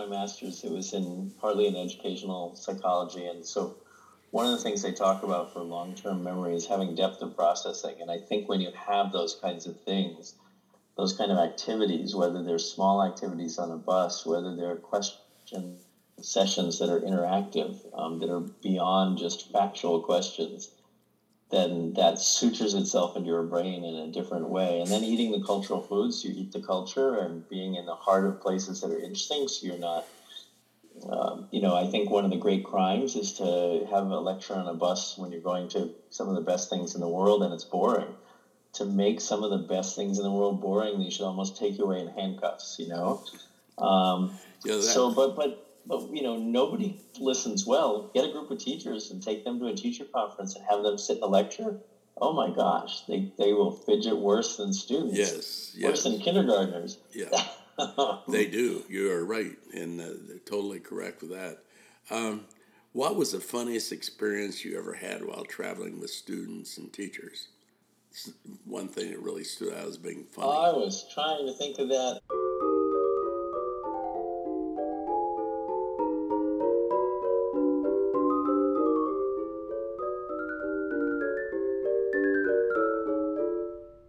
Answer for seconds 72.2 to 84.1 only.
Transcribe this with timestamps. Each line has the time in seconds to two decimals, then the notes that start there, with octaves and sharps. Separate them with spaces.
72.30 F#4 A4 C5 D6
72.60 D#4 G4 A#4 D#6
72.91 G4 A#4 C#5 D#6
73.04 D6
73.17 D#6
73.22 F4 G#4 C#5
73.53 F#4 B4 D5 D6
73.84 E4 G#4 C5 A5
73.94 G5
74.04 F#5
74.15 F4 A4 C5 F5
74.45 D#4 F#4 A4
74.76 D#4 G#4 B4 D5 F#5
74.92 G5
75.07 F4 A4 C5 G#5
75.37 E4 A4 C5
75.68 F#4 A4 C5 A5
75.99 D#4 G#4 B4 A#5
76.30 D#4 G#4 C5 A#5
76.60 F4 A#4 C#5 A#5
76.91 F#4 B4 D5 B5
77.22 F#4 A#4 C#5
77.53 D4 F#4 B4
77.83 E4 G4 B4 D5
78.14 D4 F#4 B4 C6
78.30 D#6
78.45 D4 G4 C5 E6
78.75 D#4 F#4 A#4 D5 D#6
78.86 D6
78.96 C#6
79.06 G4 C5 D6
79.37 E4 G#4 C5
79.68 F4 A4 C#5
79.98 F#4 B4 D5 D#6
80.29 D#4 F#4 B4 D5 E6
80.39 F6
80.49 F#6
80.60 D#4 G4 B4 D5 F6
80.91 D4 F4 A#4 D5 F#6
81.01 F6
81.07 F#6
81.11 F6
81.21 F#4 A4 C#5 G#6
81.37 A6
81.52 E4 G4 C5
81.83 G4 A#4 D5
82.13 D4 G4 B4 A6
82.24 G#6
82.34 G6
82.44 F#4 A#4 D5 F#6
82.70 F6
82.75 E4 A4 C#5 E6
83.06 D#4 G#4 C#5
83.36 F4 A4 D5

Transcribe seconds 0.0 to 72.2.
my master's, it was in partly in educational psychology, and so one of the things they talk about for long term memory is having depth of processing. And I think when you have those kinds of things, those kind of activities, whether they're small activities on a bus, whether they're question sessions that are interactive, um, that are beyond just factual questions, then that sutures itself into your brain in a different way. And then eating the cultural foods, you eat the culture and being in the heart of places that are interesting, so you're not um, you know, I think one of the great crimes is to have a lecture on a bus when you're going to some of the best things in the world and it's boring. To make some of the best things in the world boring, they should almost take you away in handcuffs. You know. Um, yeah, that... So, but but but you know, nobody listens well. Get a group of teachers and take them to a teacher conference and have them sit in a lecture. Oh my gosh, they they will fidget worse than students. Yes, yes. worse than kindergartners. Yeah. they do. You are right, and uh, they're totally correct with that. Um, what was the funniest experience you ever had while traveling with students and teachers? one thing that really stood out as being funny. I was trying to think of that,